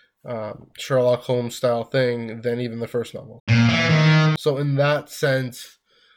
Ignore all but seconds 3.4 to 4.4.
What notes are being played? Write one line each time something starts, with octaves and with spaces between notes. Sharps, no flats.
A#2
E3
D#3